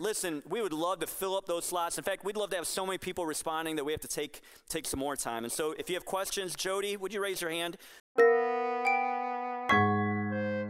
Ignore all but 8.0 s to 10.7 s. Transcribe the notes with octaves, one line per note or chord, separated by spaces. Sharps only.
B3 A#4 F5 A#6
G5 D7
G#2 F#5 C#6 G#6 B6
C5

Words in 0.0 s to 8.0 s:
Listen, we would love to fill up those slots. In fact, we'd love to have so many people responding that we have to take, take some more time. And so if you have questions, Jody, would you raise your hand?